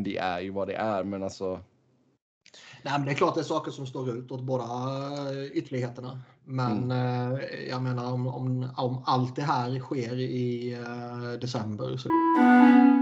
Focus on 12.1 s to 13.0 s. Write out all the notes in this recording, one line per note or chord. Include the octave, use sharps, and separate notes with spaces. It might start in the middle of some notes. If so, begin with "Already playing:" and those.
Already playing: E4
B3 D4
D4
C#4
C#4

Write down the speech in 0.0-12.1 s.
Det är ju vad det är, men alltså. Nej, men det är klart det är saker som står ut åt båda eh, ytterligheterna. Men mm. eh, jag menar om, om, om allt det här sker i eh, december så är